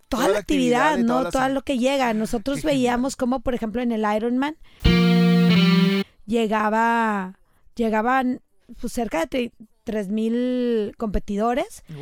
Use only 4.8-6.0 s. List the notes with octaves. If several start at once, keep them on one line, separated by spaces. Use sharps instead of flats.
F3 A#3
A3
G3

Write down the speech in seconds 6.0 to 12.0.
llegaba, llegaban pues, cerca de tres mil competidores